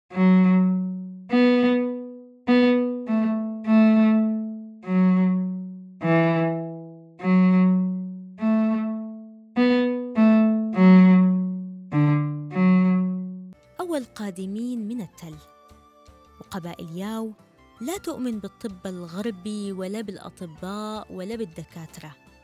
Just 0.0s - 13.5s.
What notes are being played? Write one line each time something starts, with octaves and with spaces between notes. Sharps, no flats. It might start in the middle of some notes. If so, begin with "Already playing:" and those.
F#3
B3
B3
A3
A3
F#3
E3
F#3
A3
B3
A3
F#3
D3
F#3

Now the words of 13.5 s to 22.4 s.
أو القادمين من التل. وقبائل ياو لا تؤمن بالطب الغربي ولا بالأطباء ولا بالدكاترة